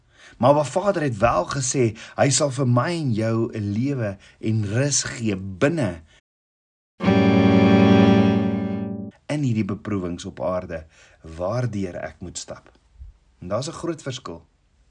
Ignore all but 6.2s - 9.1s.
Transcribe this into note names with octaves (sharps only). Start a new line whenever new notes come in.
F#2 A2 G3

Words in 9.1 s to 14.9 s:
in hierdie beproewings op aarde waardeur ek moet stap. En daar's 'n groot verskil.